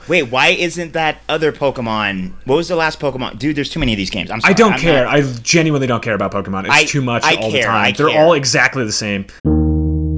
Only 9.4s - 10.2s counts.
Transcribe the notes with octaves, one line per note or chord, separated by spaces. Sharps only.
D#2 D#3